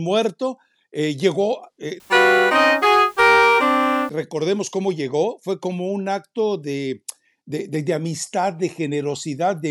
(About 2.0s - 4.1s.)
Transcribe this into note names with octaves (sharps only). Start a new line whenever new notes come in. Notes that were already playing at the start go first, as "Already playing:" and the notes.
G3 F#4 B4 F5
C4 C#4 D#4 D#5
F#4 G#4
G4 A#4
C4 D4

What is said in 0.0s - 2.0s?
muerto, eh, llegó, eh,